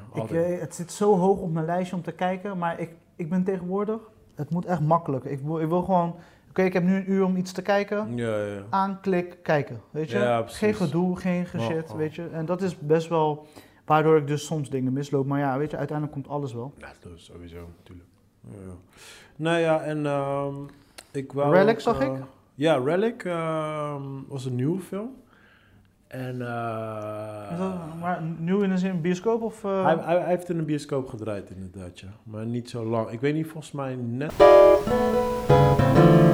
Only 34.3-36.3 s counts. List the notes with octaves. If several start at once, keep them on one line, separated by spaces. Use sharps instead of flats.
E4 F#4 G#4 D5 D#5 F5
A3 B3
B4
D2 G2 C#3 G#4 B4
A2 C#3 C4
D3 E3 F3 A3 F4